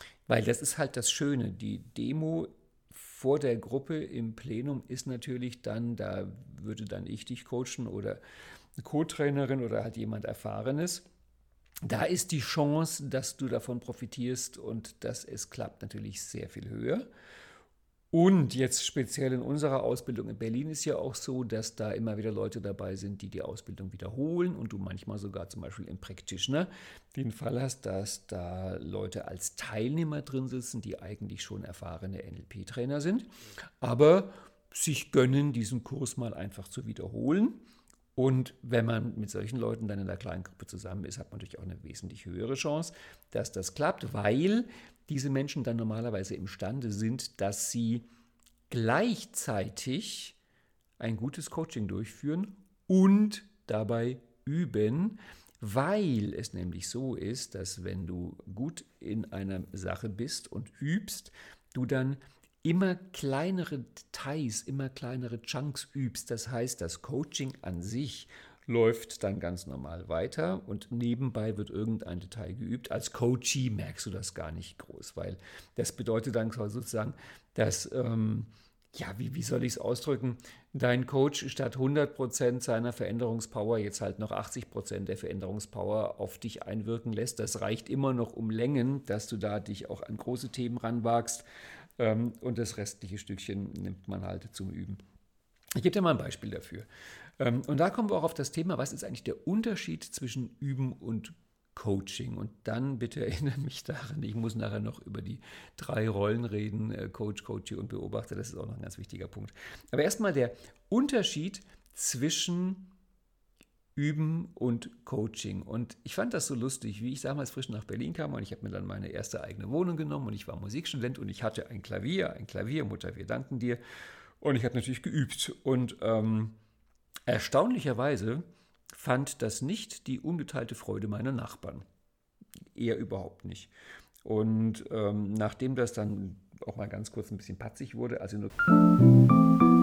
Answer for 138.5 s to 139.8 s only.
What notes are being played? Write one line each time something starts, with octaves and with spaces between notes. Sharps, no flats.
F6
F3 A3 D4 E6
B2 G3 C4 E4
E3 A3 C4 D6
F3 B3 E4 D6